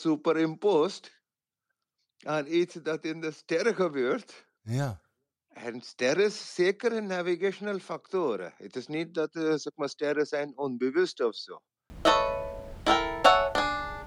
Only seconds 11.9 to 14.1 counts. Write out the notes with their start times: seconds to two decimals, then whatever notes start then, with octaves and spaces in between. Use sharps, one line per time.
12.05 A4 B4 C#5 D#5 E5
12.86 E4 A4 A#4 G5
13.24 A4 C#5 E5 F#5 G#5
13.55 D4 G#4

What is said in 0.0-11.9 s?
superimposed aan iets dat in de sterren gebeurt. ja. En sterren is zeker een navigational factor. Het is niet dat eh, zeg maar, sterren zijn onbewust of zo.